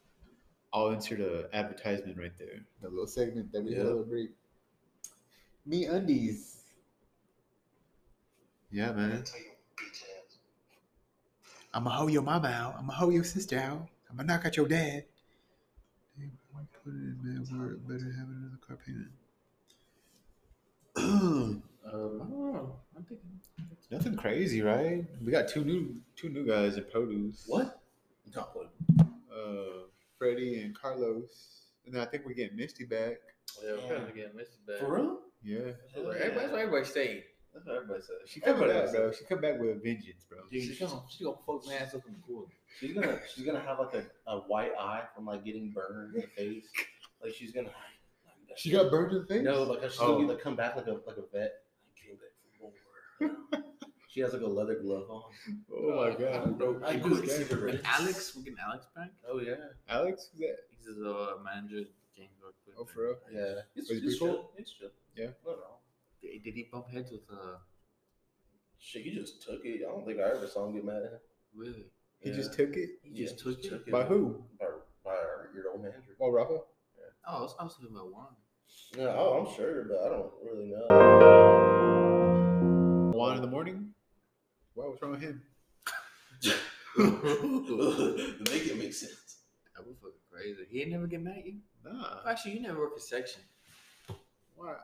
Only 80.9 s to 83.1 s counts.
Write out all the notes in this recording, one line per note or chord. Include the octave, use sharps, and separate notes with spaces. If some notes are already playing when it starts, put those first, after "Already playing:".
Already playing: G2 G4 A#4 C5 D#5
F3 A#3 G4 C5
A#4 D#5
G2
F3 A#3
F2
F3 C4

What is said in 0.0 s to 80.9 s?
I'll insert a advertisement right there. The little segment that we Yeah. celebrate. Me undies. Yeah, man. gonna you, bitch ass. I'ma hoe your mama out. I'ma hoe your sister out. I'ma knock out your dad. Damn, put it in, man. We're better have another car payment. Um, I don't know. I'm thinking. Nothing crazy, right? We got two new two new guys in produce. What? No, what? Uh, Freddie and Carlos, and then I think we're getting Misty back. Yeah, we're kind of getting missed back. For real? Yeah, That's what everybody, that's what everybody say. That's what everybody says. she come back, bro. She come back with a vengeance, bro. Dude, She's gonna, she gonna fuck my ass up in the pool. She's gonna she's gonna have like a, a white eye from like getting burned in the face. Like she's gonna She got burned in the face. no like she's Oh. gonna like come back like a like a vet. I came back for more. she has like a leather glove on. Oh my god, bro! I I couldn't good. see the And rest. Alex, we're getting Alex back. Oh yeah. Alex, who's that? He's a uh, manager. James worked with. Oh, for real? Yeah. It's, Was he it's pretty chill. It's chill. Yeah. No, no. Did, did he bump heads with uh? Shit, he just took it. I don't think I ever saw him get mad at him. Really? He Yeah. just took it. He just Yeah, took it. it. By who? By, by our, your old manager. Oh, Rafa. Oh, I was, I was talking about Juan. No, oh, I'm sure, but I don't really know.